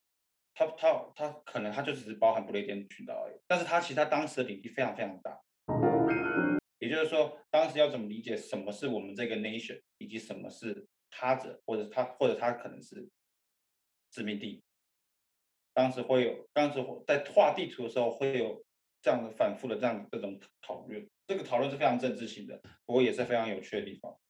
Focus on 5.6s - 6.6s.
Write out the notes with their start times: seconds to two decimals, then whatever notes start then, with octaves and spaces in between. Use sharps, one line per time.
5.68 D#1 B1 G#3 D#4 A#5
5.82 C#4 F4 G#4 A#4 F#5
5.94 E4
6.07 E6 F6 G6 C7 C#7 D#7
6.22 A5 F6 F#6
6.35 F#3 C4 D4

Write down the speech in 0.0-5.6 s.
他他他可能他就只是包含不列颠群岛而已，但是他其实他当时的领地非常非常大。